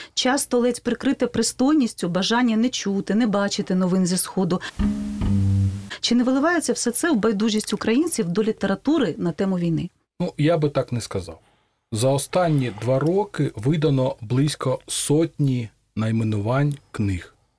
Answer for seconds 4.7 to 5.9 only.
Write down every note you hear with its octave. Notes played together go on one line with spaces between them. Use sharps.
G#3 C#4
G2 G3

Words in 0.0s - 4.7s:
часто ледь прикрите пристойністю, бажання не чути, не бачити новин зі сходу.